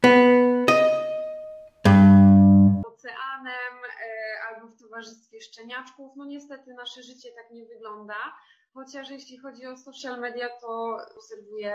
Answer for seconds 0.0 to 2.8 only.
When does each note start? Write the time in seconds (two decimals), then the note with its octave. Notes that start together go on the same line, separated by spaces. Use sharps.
0.04 B3
0.68 D#5
1.85 G2